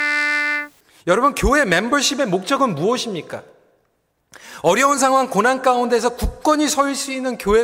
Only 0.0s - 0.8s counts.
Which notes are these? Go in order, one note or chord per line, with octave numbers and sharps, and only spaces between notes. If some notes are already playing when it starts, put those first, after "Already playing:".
Already playing: D4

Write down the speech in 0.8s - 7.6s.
여러분, 교회 멤버십의 목적은 무엇입니까? 어려운 상황, 고난 가운데서 굳건히 설수 있는 교회